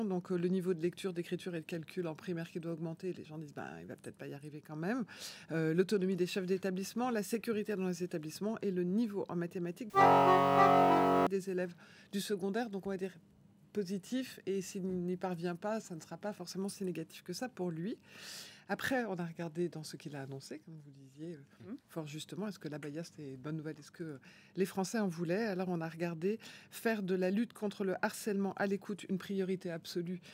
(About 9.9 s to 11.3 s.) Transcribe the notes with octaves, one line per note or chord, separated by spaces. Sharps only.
F#2 C#3 F#3 G4
F#4
G4
E4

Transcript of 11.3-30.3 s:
des élèves du secondaire. Donc on va dire positif et s'il n'y parvient pas, ça ne sera pas forcément si négatif que ça pour lui. Après, on a regardé dans ce qu'il a annoncé, comme vous disiez euh, mmh. fort justement, est-ce que la Baïa c'était une bonne nouvelle? Est-ce que les Français en voulaient? Alors on a regardé faire de la lutte contre le harcèlement à l'écoute une priorité absolue.